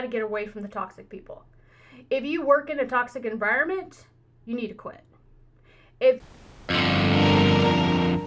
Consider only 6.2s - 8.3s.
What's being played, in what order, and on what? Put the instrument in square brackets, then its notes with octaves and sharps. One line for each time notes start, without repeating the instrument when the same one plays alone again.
[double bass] G1 [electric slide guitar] F2 D3
[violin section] D4 A#4